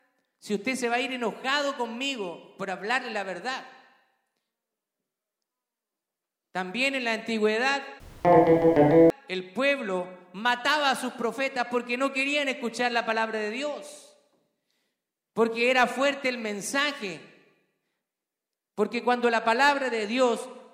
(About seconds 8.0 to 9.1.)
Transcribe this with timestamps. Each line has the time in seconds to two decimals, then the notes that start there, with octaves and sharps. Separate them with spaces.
8.25 F3
8.32 E3
8.47 E3
8.62 E3
8.76 D3
8.91 E3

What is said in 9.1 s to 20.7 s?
el pueblo mataba a sus profetas porque no querían escuchar la palabra de Dios, porque era fuerte el mensaje, porque cuando la palabra de Dios